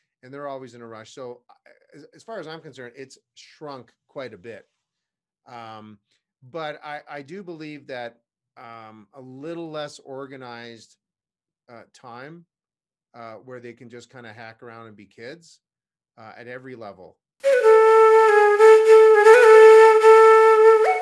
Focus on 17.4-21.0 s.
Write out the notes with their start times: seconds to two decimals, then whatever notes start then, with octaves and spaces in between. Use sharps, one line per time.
17.44 C#5
17.53 B4
17.63 A4
18.29 G#4
18.58 A4
18.87 A4
19.15 G#4
19.24 A4
19.34 B4
19.43 A4
20.01 A4
20.85 F#5